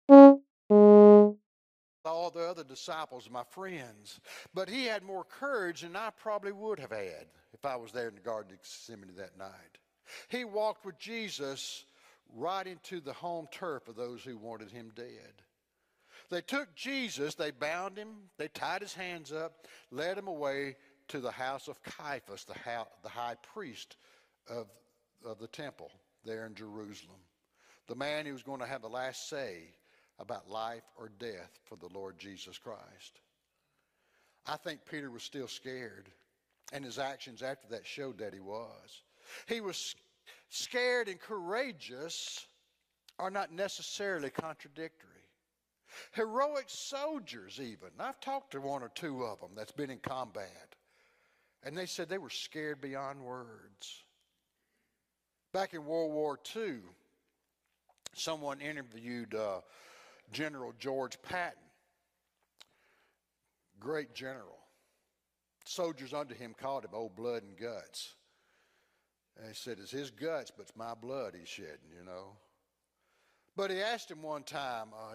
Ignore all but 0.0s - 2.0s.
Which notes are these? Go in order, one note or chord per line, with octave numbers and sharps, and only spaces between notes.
C#4
G#3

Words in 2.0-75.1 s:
all the other disciples, my friends. But he had more courage than I probably would have had if I was there in the Garden of Gethsemane that night. He walked with Jesus right into the home turf of those who wanted him dead. They took Jesus, they bound him, they tied his hands up, led him away to the house of Caiaphas, the, high priest of, of the temple there in Jerusalem. The man who was going to have the last say about life or death for the Lord Jesus Christ. I think Peter was still scared, and his actions after that showed that he was. He was scared and courageous are not necessarily contradictory. Heroic soldiers, even. I've talked to one or two of them that's been in combat, and they said they were scared beyond words. Back in World War II, someone interviewed uh, General George Patton, great general. Soldiers under him called him old blood and guts. And he said, It's his guts, but it's my blood he's shedding, you know. But he asked him one time, uh,